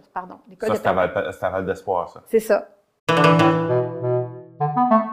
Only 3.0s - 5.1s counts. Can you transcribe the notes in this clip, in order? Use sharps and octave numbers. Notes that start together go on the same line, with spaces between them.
E3
D3
E3
A2 E3
B2
B2
D3
B3
A3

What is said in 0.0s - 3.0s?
Pardon. L'école Ça, de c'est à Val d'Espoir, ça. C'est ça.